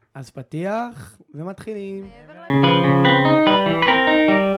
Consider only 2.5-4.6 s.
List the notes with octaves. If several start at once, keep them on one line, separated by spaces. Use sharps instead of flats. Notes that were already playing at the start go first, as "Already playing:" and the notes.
Already playing: C#3
F3 B4
C#3
C4 B4
D#4
G3 B4
E3
B4
C4 A#4
D#4
G3